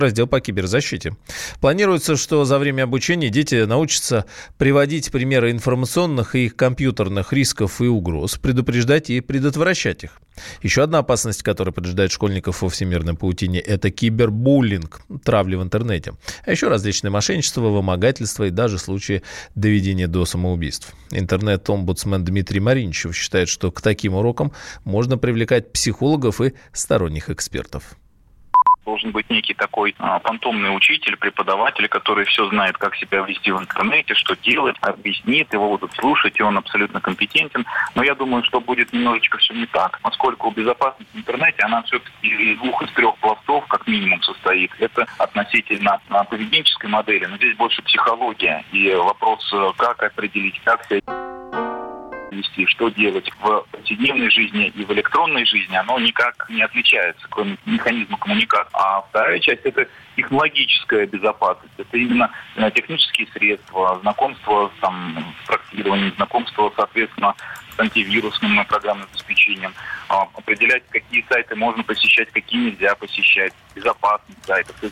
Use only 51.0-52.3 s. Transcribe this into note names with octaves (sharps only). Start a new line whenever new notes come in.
C4 F#4
A#3 D4 D#4 F#4
C5